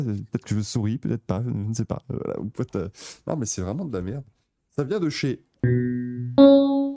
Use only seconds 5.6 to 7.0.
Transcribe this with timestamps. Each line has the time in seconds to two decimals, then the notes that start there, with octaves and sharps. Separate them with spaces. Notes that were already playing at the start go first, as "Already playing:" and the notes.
5.64 B2
6.38 C#4